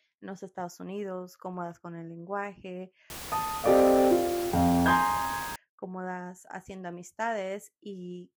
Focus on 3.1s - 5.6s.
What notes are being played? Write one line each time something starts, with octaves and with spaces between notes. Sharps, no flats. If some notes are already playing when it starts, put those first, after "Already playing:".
A5 D#6
C4 G4 A4 D5 D#5 F5
F4
F2 F5
G#5 A#5 C6 D#6 G6 G#6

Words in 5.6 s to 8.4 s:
cómodas haciendo amistades y...